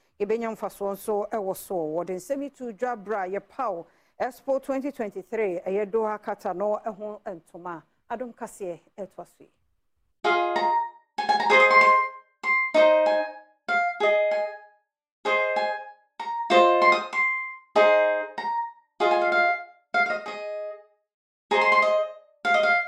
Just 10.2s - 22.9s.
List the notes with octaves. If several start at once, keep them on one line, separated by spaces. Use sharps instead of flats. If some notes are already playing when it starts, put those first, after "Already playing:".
F4 G#4 D#5 F5
A#5
G#5
G#5
A#5
G#4 C5 D#5 D#6
D#6
C6
C6
C6
D#4 C5 D#5
G#5
F5
G#4 D#5
G#5
G#4 C5 D#5
G#5
A#5
F4 C5 D#5
C6
D#6
C6
D#4 G#4 C5 D#5
A#5
F4 G#4 D#5 F5
G#5
F5
F5
F5
F5
D#5
G#4 D#5
G#4 C5 D#5 A#5
C6
C6
D#5
F5
D#5
F5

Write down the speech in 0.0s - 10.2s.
yɛbɛnya mfasoɔ nso ɛwɔ so. Wɔde nsɛm yi to dwa bra yɛ paw expo 2023 ɛyɛ doha kata no ɛho ntoma. Adom kaseɛ ɛtoa so yi.